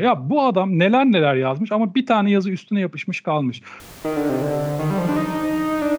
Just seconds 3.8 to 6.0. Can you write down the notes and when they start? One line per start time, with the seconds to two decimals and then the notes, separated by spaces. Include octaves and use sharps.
4.04 D#3
4.16 D3
4.29 C3
4.42 D3
4.79 D#3
4.91 G3
4.98 F3
5.09 D4
5.16 D#4
5.82 D4